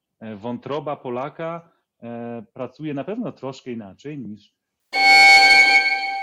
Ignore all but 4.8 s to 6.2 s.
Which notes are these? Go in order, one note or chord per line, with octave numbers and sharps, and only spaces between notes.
G5 C#7